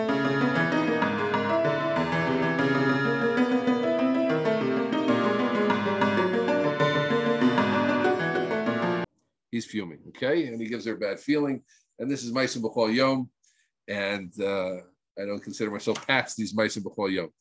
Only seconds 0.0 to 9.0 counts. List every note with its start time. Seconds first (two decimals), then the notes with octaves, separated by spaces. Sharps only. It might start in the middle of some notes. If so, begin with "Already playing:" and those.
Already playing: A3
0.09 C#3
0.25 C#3
0.41 B3
0.55 E3
0.72 D#4
0.87 A#3
1.02 G#2
1.18 G#3
1.34 G#2
1.49 E4
1.65 D3
1.80 E4
1.96 E2
2.12 E3
2.27 C3
2.42 E3
2.59 C#3
2.75 C#3
2.89 C#3
3.05 A#3
3.21 A#3
3.37 B3
3.51 B3
3.67 B3
3.83 E4
3.99 C4
4.14 E4
4.29 D#3
4.45 A3
4.61 C3
4.76 A#3
4.92 D#4
5.08 A#2
5.24 G#3
5.39 B3
5.55 G#3
5.70 G#2
5.86 G3
6.01 G#2
6.17 F#3
6.33 A#3
6.48 D4
6.64 D3
6.80 D3
6.95 D3
7.10 A#3
7.26 A#3
7.41 B2
7.58 G#2
7.72 D4
7.89 D4
8.04 F#4
8.19 E3
8.35 F#4
8.51 A3
8.66 A#2
8.82 F3